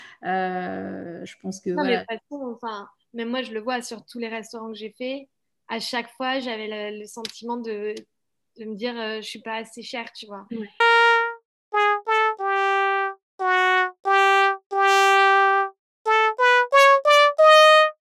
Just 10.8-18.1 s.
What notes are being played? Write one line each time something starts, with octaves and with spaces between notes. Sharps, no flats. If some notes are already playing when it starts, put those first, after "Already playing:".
Already playing: A#4
G#4
A4
G4
F#4
G4
G4
A4
B4
C#5
D5
D#5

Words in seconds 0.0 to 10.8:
Euh, je pense que... Non, mais enfin même moi, je le vois sur tous les restaurants que j'ai fait. À chaque fois, j'avais le, sentiment de, de, me dire, euh, je suis pas assez chère, tu vois.